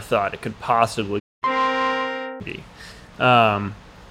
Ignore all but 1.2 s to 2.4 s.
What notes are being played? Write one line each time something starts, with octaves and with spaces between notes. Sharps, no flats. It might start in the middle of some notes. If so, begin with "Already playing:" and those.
C4 A#4 C6